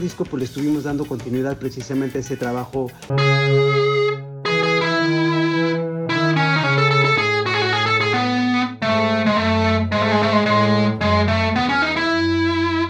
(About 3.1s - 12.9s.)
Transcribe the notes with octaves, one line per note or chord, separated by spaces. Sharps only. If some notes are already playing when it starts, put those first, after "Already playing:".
Already playing: C#3
G#4
E3 G#4
G#4
E4
D#3
E3
D#3 E4
C#4
D#4
C#3 C#4
A4
A4
A4
A2 G#4
F#4
G#4
F#4
G#4
A4
G#4
B3
G#2 A3
G#3
F#2 A3
G#2 G#3
A3
G#3
A3
G#3
A2 G#3
F#2 G#3
A3
E2 B3
C#4
D#4
E4
F#2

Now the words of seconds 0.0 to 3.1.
disco pues le estuvimos dando continuidad precisamente a ese trabajo